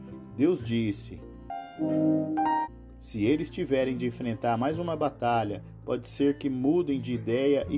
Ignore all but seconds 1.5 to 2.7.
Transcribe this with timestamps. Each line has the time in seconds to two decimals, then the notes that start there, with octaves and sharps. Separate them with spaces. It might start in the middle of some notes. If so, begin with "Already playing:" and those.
Already playing: F5 G5
1.76 G2 D#3 C4 D#4
2.37 G5
2.45 A#5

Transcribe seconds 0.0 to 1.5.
Deus disse: